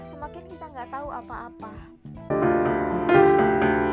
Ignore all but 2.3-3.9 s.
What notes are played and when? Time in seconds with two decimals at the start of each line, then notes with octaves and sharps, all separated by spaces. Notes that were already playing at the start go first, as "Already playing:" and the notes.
Already playing: D2 D3 F3 G4 D5 D#5
2.42 D2 F4
2.65 D2
2.90 F3
3.09 F4
3.14 D3 G4
3.39 D2
3.62 D2